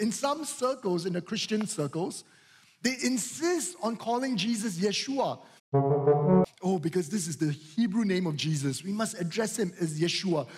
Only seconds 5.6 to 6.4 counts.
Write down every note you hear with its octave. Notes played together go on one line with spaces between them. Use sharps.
C#3
D3
D3
F#3